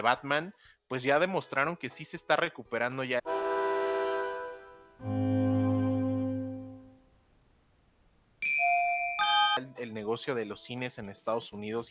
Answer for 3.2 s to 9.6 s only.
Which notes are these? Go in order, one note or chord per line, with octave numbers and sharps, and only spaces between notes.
E4 G4 B4
G#2 C4
D7 D#7
F5
G#5 D#6 G6 G7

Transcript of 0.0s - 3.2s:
Batman pues ya demostraron que sí se está recuperando ya